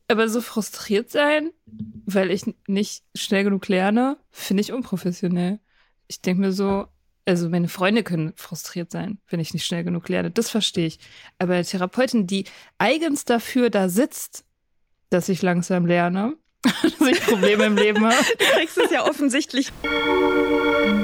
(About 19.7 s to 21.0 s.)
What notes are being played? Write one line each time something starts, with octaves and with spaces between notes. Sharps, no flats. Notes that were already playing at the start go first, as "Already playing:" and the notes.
D4 A#4 C#6
F#4
D5
G#3